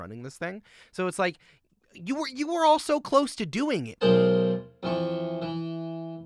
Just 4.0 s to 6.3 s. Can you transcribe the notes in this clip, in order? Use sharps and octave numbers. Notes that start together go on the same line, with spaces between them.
B1 G#3 G#4 A#4 C5 A5
F2 E3 C#6
E3